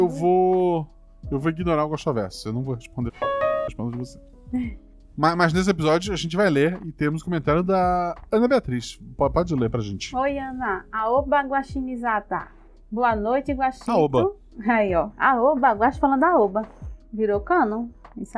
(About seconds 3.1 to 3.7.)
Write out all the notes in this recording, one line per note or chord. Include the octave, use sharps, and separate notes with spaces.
C#5
D#5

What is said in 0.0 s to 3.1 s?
eu vou. Eu vou ignorar o Gostaverso. Eu não vou responder